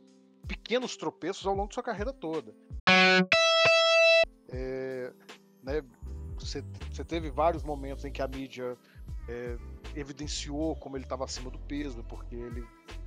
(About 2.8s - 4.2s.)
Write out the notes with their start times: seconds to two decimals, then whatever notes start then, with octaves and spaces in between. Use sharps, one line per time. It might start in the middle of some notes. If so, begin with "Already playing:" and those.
2.88 F#3
3.33 E5
3.66 E5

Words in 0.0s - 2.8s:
pequenos tropeços ao longo de sua carreira toda.